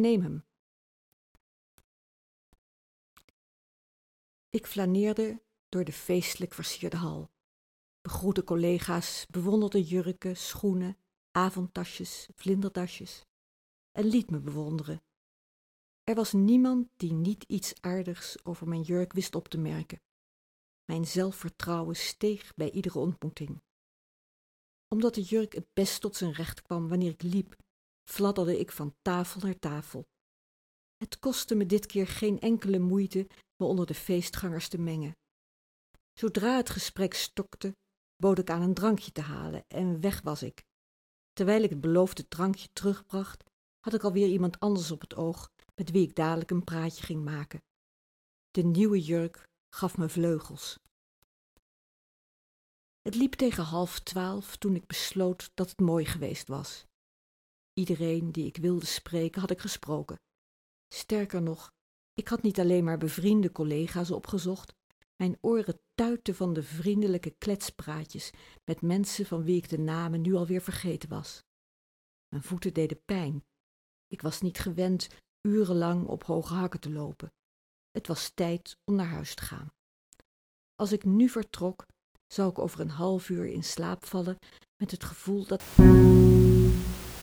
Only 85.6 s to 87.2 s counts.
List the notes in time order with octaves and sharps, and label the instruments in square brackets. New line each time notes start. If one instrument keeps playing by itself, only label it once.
[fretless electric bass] A#1 F#3 C4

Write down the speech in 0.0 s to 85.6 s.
neem hem. Ik flaneerde door de feestelijk versierde hal begroette collega's, bewonderde jurken, schoenen, avondtasjes, vlinderdasjes en liet me bewonderen. Er was niemand die niet iets aardigs over mijn jurk wist op te merken. Mijn zelfvertrouwen steeg bij iedere ontmoeting. Omdat de jurk het best tot zijn recht kwam wanneer ik liep, fladderde ik van tafel naar tafel. Het kostte me dit keer geen enkele moeite me onder de feestgangers te mengen. Zodra het gesprek stokte, bood ik aan een drankje te halen en weg was ik. Terwijl ik het beloofde drankje terugbracht, had ik alweer iemand anders op het oog met wie ik dadelijk een praatje ging maken. De nieuwe jurk gaf me vleugels. Het liep tegen half twaalf toen ik besloot dat het mooi geweest was. Iedereen die ik wilde spreken had ik gesproken. Sterker nog, ik had niet alleen maar bevriende collega's opgezocht, mijn oren tuiten van de vriendelijke kletspraatjes met mensen van wie ik de namen nu alweer vergeten was. Mijn voeten deden pijn. Ik was niet gewend urenlang op hoge hakken te lopen. Het was tijd om naar huis te gaan. Als ik nu vertrok, zou ik over een half uur in slaap vallen met het gevoel dat